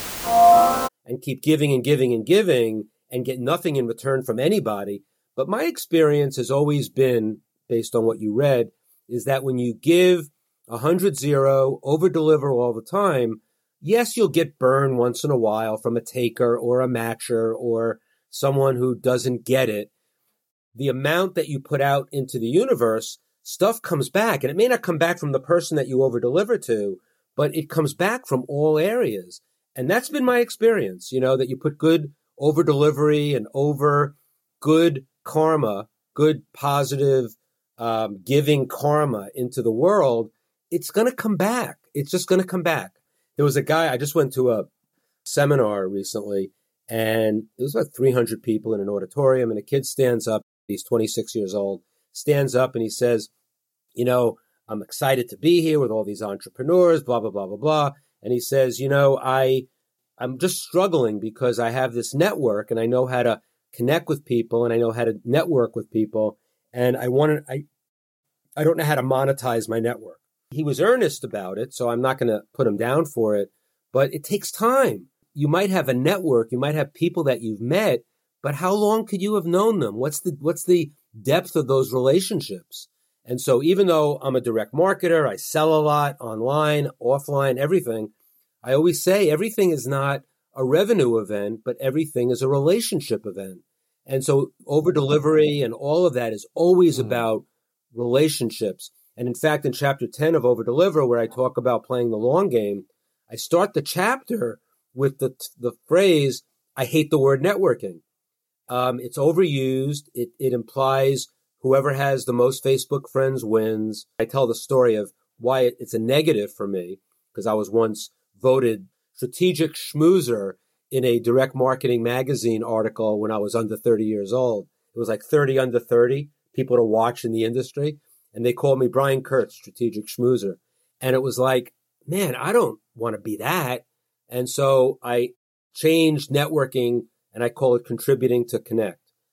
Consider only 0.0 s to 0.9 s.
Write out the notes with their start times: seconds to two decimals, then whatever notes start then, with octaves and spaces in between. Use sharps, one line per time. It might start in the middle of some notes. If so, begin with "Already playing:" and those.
0.23 F3 A#3
0.37 D6
0.52 E3 G3 B3 C4
0.71 A#4 C5 F#5 G5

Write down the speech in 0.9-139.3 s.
and keep giving and giving and giving and get nothing in return from anybody. But my experience has always been, based on what you read, is that when you give a hundred zero, over deliver all the time, yes, you'll get burned once in a while from a taker or a matcher or someone who doesn't get it. the amount that you put out into the universe, stuff comes back. And it may not come back from the person that you over deliver to, but it comes back from all areas. And that's been my experience, you know, that you put good over delivery and over good karma, good positive, um, giving karma into the world. It's going to come back. It's just going to come back. There was a guy, I just went to a seminar recently and it was about 300 people in an auditorium and a kid stands up. He's 26 years old, stands up and he says, you know, I'm excited to be here with all these entrepreneurs, blah, blah, blah, blah, blah. And he says, you know, I, I'm just struggling because I have this network and I know how to connect with people and I know how to network with people. And I want to, I, I don't know how to monetize my network. He was earnest about it. So I'm not going to put him down for it, but it takes time. You might have a network. You might have people that you've met, but how long could you have known them? What's the, what's the depth of those relationships? And so even though I'm a direct marketer, I sell a lot online, offline, everything. I always say everything is not a revenue event, but everything is a relationship event. And so over delivery and all of that is always mm. about relationships. And in fact, in chapter 10 of over deliver, where I talk about playing the long game, I start the chapter with the, the phrase, I hate the word networking. Um, it's overused. It, it implies whoever has the most Facebook friends wins. I tell the story of why it's a negative for me because I was once voted strategic schmoozer in a direct marketing magazine article when I was under 30 years old. It was like 30 under 30 people to watch in the industry. And they called me Brian Kurtz, strategic schmoozer. And it was like, man, I don't want to be that. And so I changed networking and I call it contributing to connect